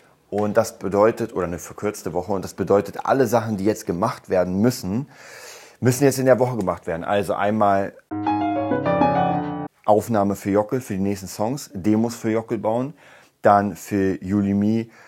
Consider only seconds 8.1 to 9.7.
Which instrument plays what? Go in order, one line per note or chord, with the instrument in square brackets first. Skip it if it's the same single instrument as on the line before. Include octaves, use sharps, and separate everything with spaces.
[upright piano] G#2
G#2 G#5
G#2 F5
G#2 C#5
C#3 B4
F2 D5
C#3 G#5
F2 F#5
D3